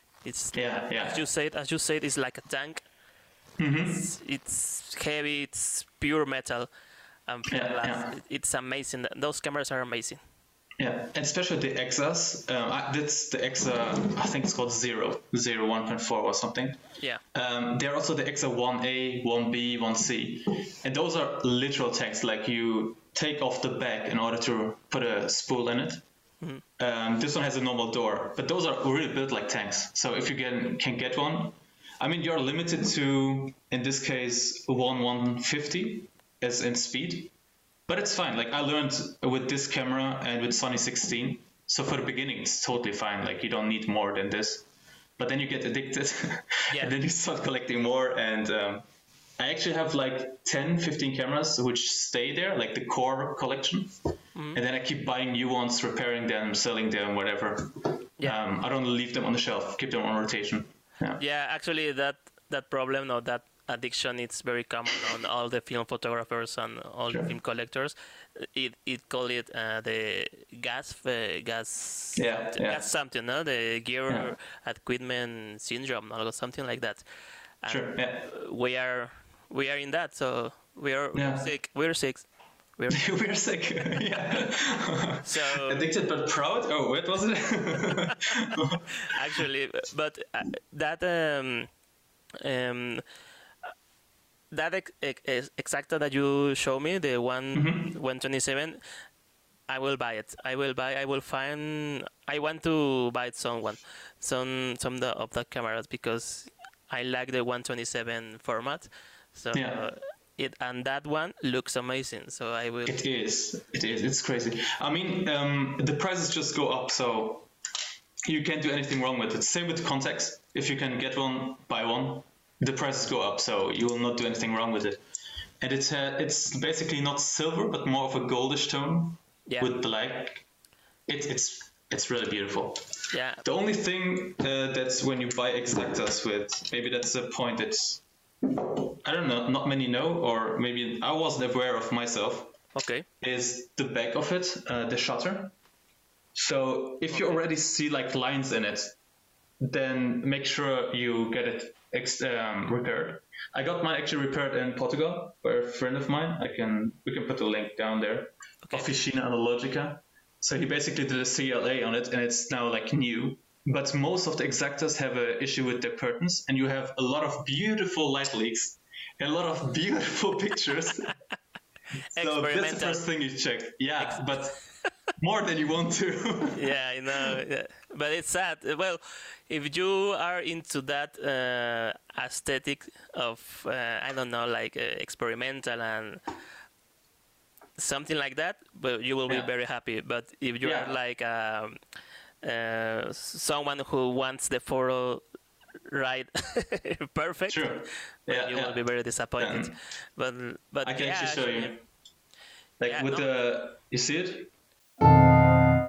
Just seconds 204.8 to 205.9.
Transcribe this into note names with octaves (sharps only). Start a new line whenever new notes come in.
F2 B2 D#3 B3 C4 A4 D#5 F5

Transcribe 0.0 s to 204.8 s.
it's Yeah, yeah. as you said as you said it's like a tank Mhm. it's, it's heavy it's pure metal and pure Yeah, glass yeah. It's amazing those cameras are amazing Yeah, and especially the Exas. Um, I, that's the Exa, I think it's called Zero, Zero 1.4 or something. yeah Um, they're also the Exa 1A, 1B, 1C. And those are literal tanks, like you take off the back in order to put a spool in it. Um, this one has a normal door, but those are really built like tanks. So if you can, can get one, I mean, you're limited to, in this case, 1 150 as in speed. But it's fine. Like I learned with this camera and with Sony 16. So for the beginning, it's totally fine. Like you don't need more than this. But then you get addicted, Yeah. and then you start collecting more. And um, I actually have like 10, 15 cameras which stay there, like the core collection. And then I keep buying new ones, repairing them, selling them, whatever. Yeah. Um, I don't leave them on the shelf. Keep them on rotation. Yeah. Yeah, actually, that that problem or that addiction it's very common on all the film photographers and all Sure. the film collectors. It it call it uh, the gas uh, gas Yeah, yeah. gas something, no? The gear Yeah. equipment syndrome or something like that. And Sure. Yeah. we are we are in that, so we are Yeah. sick. We're sick. We're We're sick. yeah. so Addicted but proud. Oh, what was it? actually but uh, that um um that ex- ex- Exakta that you show me the one Mm-hmm. 127 i will buy it i will buy i will find i want to buy someone some some the, of the cameras because i like the 127 format so Yeah. it and that one looks amazing. So I will. It is. It is. It's crazy. I mean, um, the prices just go up, so you can't do anything wrong with it. Same with Contax. If you can get one, buy one. The prices go up, so you will not do anything wrong with it. And it's uh, it's basically not silver, but more of a goldish tone Yeah. with black. It, it's it's really beautiful. Yeah. The only thing uh, that's when you buy Exaktas with, maybe that's a point that's I don't know, not many know, or maybe I wasn't aware of myself Okay. is the back of it, uh, the shutter. So if you already see like lines in it, then make sure you get it ex- um, repaired. I got mine actually repaired in Portugal by a friend of mine. I can we can put the link down there. Okay. Officina Analogica. So he basically did a CLA on it, and it's now like new. But most of the Exaktas have an issue with their curtains, and you have a lot of beautiful light leaks, a lot of beautiful pictures. So that's the first thing you check. Yeah, but more than you want to. yeah, I know. Yeah. But it's sad. Well, if you are into that uh, aesthetic of, uh, I don't know, like uh, experimental and something like that, but you will Yeah. be very happy. But if you Yeah. are like um, uh, someone who wants the photo right perfect, Sure. Yeah, you will be very disappointed. But but I can yeah, actually show you. Like with no. the, you see it?